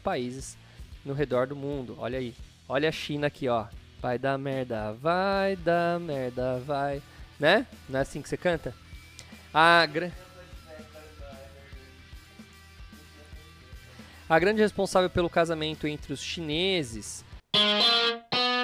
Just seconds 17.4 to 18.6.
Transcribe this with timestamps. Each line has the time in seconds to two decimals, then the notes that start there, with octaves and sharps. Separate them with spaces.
17.55 G#3
17.80 A#3
18.33 B3